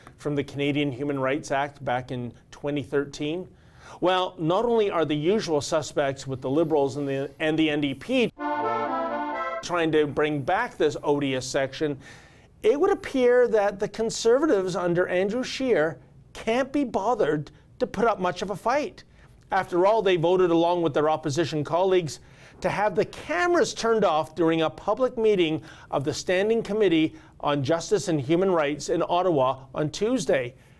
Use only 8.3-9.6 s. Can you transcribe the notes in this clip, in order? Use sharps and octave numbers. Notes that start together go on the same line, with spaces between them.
D4 F4
A#2
F4 A4
D4
A#2 C4 E4
D4 F4
A#2
C5 E5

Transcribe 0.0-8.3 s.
from the Canadian Human Rights Act back in 2013? Well, not only are the usual suspects with the Liberals and the, and the NDP